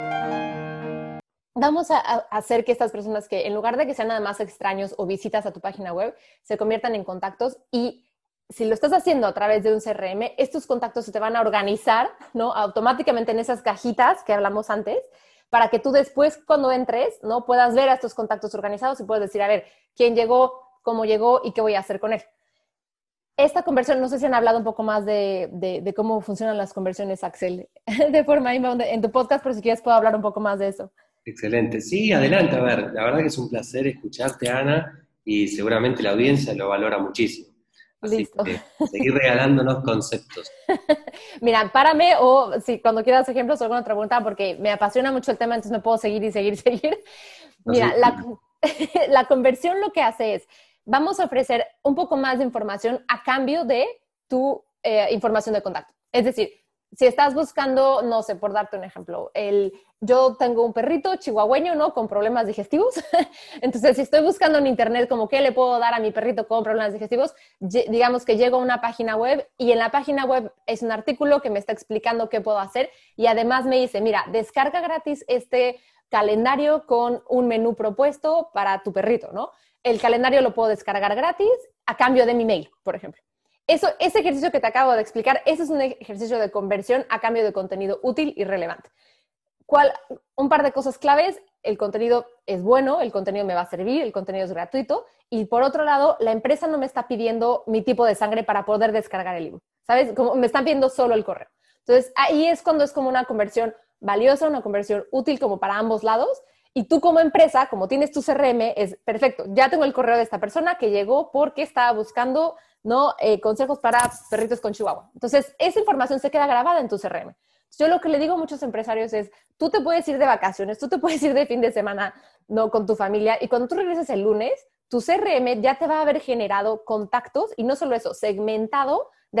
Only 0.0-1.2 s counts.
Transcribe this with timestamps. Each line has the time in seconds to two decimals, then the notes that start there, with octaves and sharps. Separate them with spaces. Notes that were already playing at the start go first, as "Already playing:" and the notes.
Already playing: D#3 F5
0.11 G5
0.21 A#3 D#4
0.31 G#5
0.51 D#3
0.81 A#3 D#4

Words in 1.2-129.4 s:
vamos a, hacer que estas personas que en lugar de que sean nada más extraños o visitas a tu página web, se conviertan en contactos y si lo estás haciendo a través de un CRM, estos contactos se te van a organizar, ¿no? Automáticamente en esas cajitas que hablamos antes, para que tú después cuando entres, ¿no? Puedas ver a estos contactos organizados y puedes decir, a ver, quién llegó, cómo llegó y qué voy a hacer con él. Esta conversión, no sé si han hablado un poco más de, de cómo funcionan las conversiones Axel de forma inbound en tu podcast, pero si quieres puedo hablar un poco más de eso. Excelente. Sí, adelante. A ver, la verdad que es un placer escucharte, Ana, y seguramente la audiencia lo valora muchísimo. Listo. seguir regalándonos conceptos. Mira, párame o si cuando quieras ejemplos o alguna otra pregunta, porque me apasiona mucho el tema, entonces me puedo seguir y seguir, seguir. Mira, la, conversión lo que hace es, vamos a ofrecer un poco más de información a cambio de tu eh, información de contacto. Es decir, si estás buscando, no sé, por darte un ejemplo, el, yo tengo un perrito chihuahueño, ¿no? Con problemas digestivos. Entonces, si estoy buscando en internet como qué le puedo dar a mi perrito con problemas digestivos, digamos que llego a una página web y en la página web es un artículo que me está explicando qué puedo hacer y además me dice, mira, descarga gratis este calendario con un menú propuesto para tu perrito, ¿no? El calendario lo puedo descargar gratis a cambio de mi mail, por ejemplo. Eso, ese ejercicio que te acabo de explicar, ese es un ejercicio de conversión a cambio de contenido útil y relevante. ¿Cuál, un par de cosas claves, el contenido es bueno, el contenido me va a servir, el contenido es gratuito y por otro lado, la empresa no me está pidiendo mi tipo de sangre para poder descargar el ebook, ¿sabes? Como me están pidiendo solo el correo. Entonces, ahí es cuando es como una conversión valiosa, una conversión útil como para ambos lados y tú como empresa, como tienes tu CRM, es perfecto, ya tengo el correo de esta persona que llegó porque estaba buscando ¿no? Eh, consejos para perritos con chihuahua. Entonces, esa información se queda grabada en tu CRM. Yo lo que le digo a muchos empresarios es, tú te puedes ir de vacaciones, tú te puedes ir de fin de semana, ¿no? Con tu familia y cuando tú regreses el lunes, tu CRM ya te va a haber generado contactos y no solo eso, segmentado de